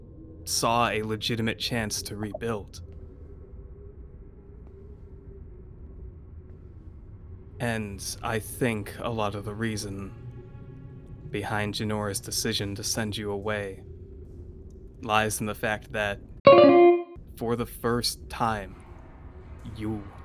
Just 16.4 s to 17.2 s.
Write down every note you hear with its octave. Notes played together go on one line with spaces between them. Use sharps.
C#5
F4
D5
C#4
F4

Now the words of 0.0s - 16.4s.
saw a legitimate chance to rebuild. And I think a lot of the reason behind Janora's decision to send you away lies in the fact that